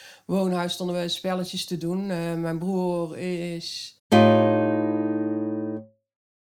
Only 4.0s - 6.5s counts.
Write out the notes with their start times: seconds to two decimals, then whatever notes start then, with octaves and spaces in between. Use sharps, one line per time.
4.11 A2 D#4 F4 G4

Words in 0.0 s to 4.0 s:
woonhuis stonden we spelletjes te doen. Eh, mijn broer is